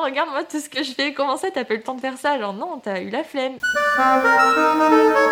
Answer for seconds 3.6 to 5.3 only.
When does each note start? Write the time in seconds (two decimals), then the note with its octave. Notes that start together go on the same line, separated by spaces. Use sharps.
3.63 F#6
3.76 D5
3.98 C4
4.24 A#4
4.39 E6
4.56 D#4
4.79 D#4
4.91 A4
5.15 C#5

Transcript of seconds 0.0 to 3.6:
Regarde-moi tout ce que je fais. Comment ça, t'as pas le temps de faire ça? Genre, non, t'as eu la flemme.